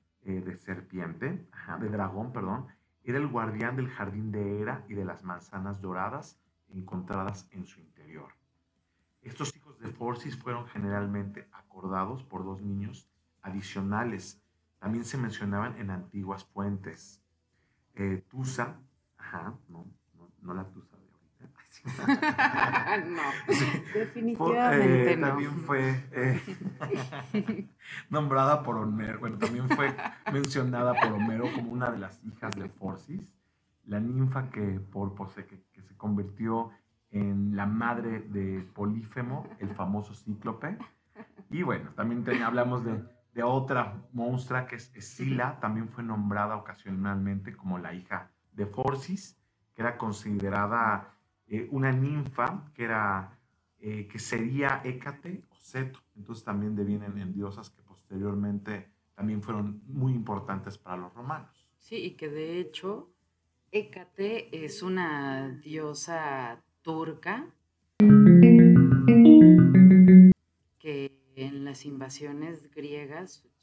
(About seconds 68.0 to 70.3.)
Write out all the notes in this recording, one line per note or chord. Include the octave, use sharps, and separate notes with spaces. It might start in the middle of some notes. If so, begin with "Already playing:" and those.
Already playing: G#3
C#3
F3
A#3
F3
C3
C3
A#3
D#4
F3
C3
F#3
F#3
F#3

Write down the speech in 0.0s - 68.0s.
eh, de serpiente, de dragón, perdón, era el guardián del jardín de Hera y de las manzanas doradas encontradas en su interior. Estos hijos de Forcis fueron generalmente acordados por dos niños adicionales. También se mencionaban en antiguas fuentes. Eh, Tusa, ajá, no, no, la Tusa de ahorita. no, definitivamente eh, También fue eh, nombrada por Homero, bueno, también fue mencionada por Homero como una de las hijas de Forcis, la ninfa que, por, que, que se convirtió en la madre de Polífemo, el famoso cíclope. Y bueno, también hablamos de, de, otra monstrua que es Escila, también fue nombrada ocasionalmente como la hija de Forcis, que era considerada eh, una ninfa, que, era, eh, que sería Hécate o Seto. Entonces también devienen en diosas que posteriormente también fueron muy importantes para los romanos. Sí, y que de hecho Hécate es una diosa turca